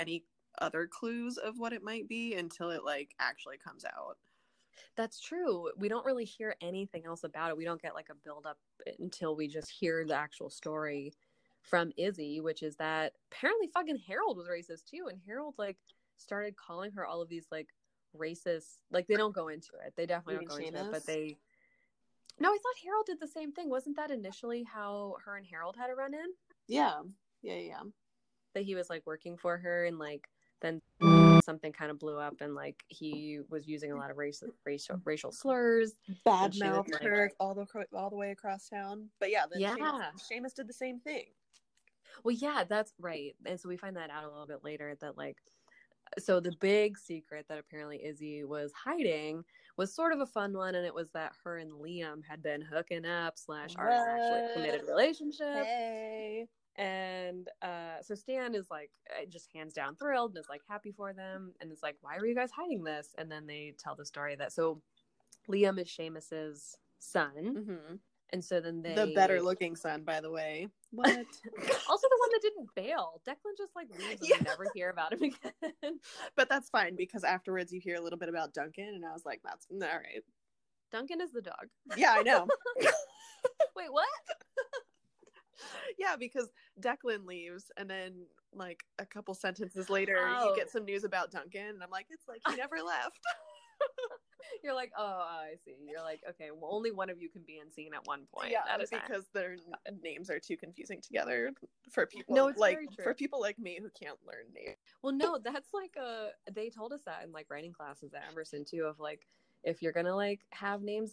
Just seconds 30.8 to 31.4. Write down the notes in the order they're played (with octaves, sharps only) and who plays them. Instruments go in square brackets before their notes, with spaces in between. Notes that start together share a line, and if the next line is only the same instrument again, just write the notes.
[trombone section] E3 G3 [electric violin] D6